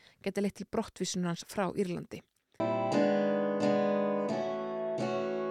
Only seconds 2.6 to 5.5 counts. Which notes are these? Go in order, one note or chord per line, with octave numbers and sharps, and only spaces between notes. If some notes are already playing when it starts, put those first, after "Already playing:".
Already playing: A#2 G3 C4 E4
D#3 G#3 B3 D4
D#3 G#3 B3 D4
E3 A3 C#4 F#4
E3 A3 C#4 F#4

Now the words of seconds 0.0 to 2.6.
geti leitt til brottvísunum hans frá Írlandi.